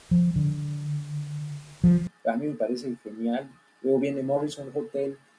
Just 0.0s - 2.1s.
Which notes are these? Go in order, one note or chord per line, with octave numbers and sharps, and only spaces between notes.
F3
D3
F3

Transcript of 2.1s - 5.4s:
a mí me parece genial. Luego viene Morrison Hotel,